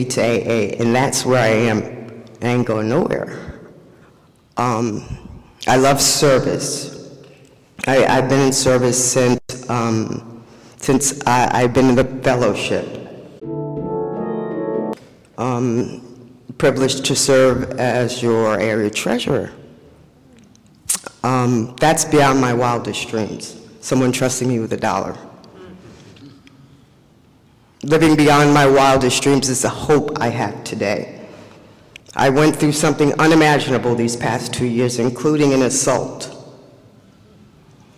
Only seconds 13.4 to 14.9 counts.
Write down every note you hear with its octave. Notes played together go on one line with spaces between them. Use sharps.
D3 B3 E4 A4
F3 F#3 B3 C#4 A4
F#3 A3 F4 A#4 D#5
D#4 E4 A4 C#5
A3 B3 D#4 F#4 A4 D5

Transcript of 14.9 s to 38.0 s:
Um, privileged to serve as your area treasurer. Um, that's beyond my wildest dreams. Someone trusting me with a dollar. Living beyond my wildest dreams is the hope I have today. I went through something unimaginable these past two years, including an assault.